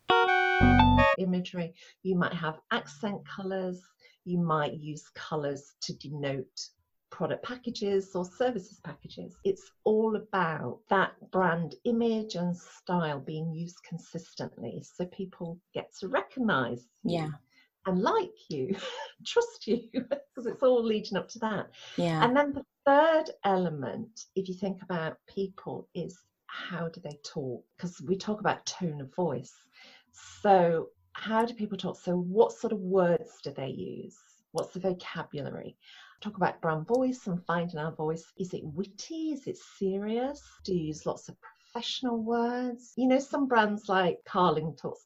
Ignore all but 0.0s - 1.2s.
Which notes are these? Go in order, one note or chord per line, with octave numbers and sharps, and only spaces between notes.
F#4 A#4
F#5 G5
F#1 B3
A5
C#5 D#5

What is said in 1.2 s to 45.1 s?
imagery. You might have accent colors, you might use colors to denote product packages or services packages. It's all about that brand image and style being used consistently so people get to recognize yeah and like you, trust you, because it's all leading up to that. Yeah. And then the third element, if you think about people, is how do they talk? Because we talk about tone of voice. So, how do people talk? So, what sort of words do they use? What's the vocabulary? Talk about brand voice and finding our voice. Is it witty? Is it serious? Do you use lots of professional words. You know, some brands like Carling talks